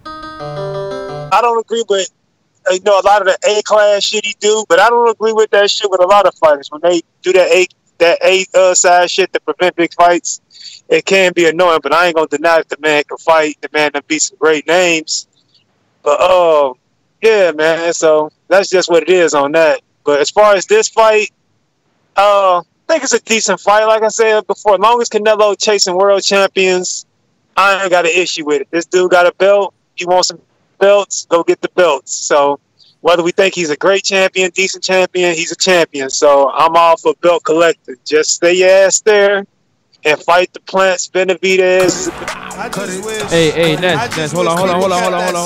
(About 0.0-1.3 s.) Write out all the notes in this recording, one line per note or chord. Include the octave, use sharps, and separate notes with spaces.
D#4
D#4
D3
G3
G3
C4
D3